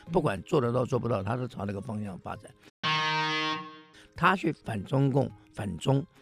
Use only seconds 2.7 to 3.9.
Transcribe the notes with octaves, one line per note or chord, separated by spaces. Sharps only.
D#3